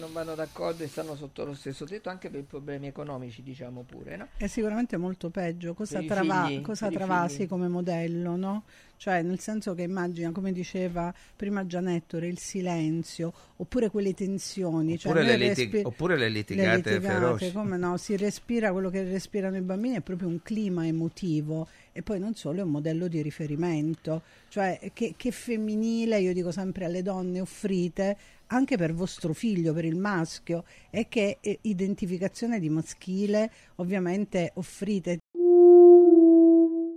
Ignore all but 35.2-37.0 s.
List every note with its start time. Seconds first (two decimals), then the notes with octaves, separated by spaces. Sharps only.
35.37 F4
36.04 E4